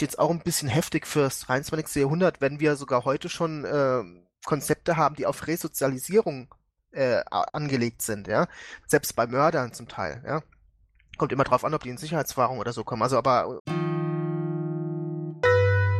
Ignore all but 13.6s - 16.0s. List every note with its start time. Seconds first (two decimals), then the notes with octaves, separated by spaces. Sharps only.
13.67 D#3 F3
15.43 G2 B4 E6 A#6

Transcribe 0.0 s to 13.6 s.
jetzt auch ein bisschen heftig fürs 23. Jahrhundert, wenn wir sogar heute schon äh, Konzepte haben, die auf Resozialisierung äh, angelegt sind, ja. Selbst bei Mördern zum Teil, ja. Kommt immer drauf an, ob die in Sicherheitswahrung oder so kommen. Also, aber